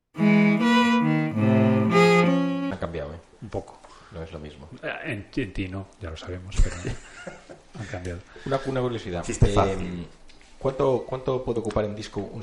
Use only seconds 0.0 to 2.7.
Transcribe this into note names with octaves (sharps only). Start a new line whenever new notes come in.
E3 G#3
A#3 B4
D#3
A2 C3
F3 G#4
C#4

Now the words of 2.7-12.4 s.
han cambiado, ¿eh? un poco. No es lo mismo. Eh, En, en ti no, ya lo sabemos, pero han cambiado. Una, una curiosidad. Eh. ¿cuánto, ¿Cuánto puede ocupar en disco un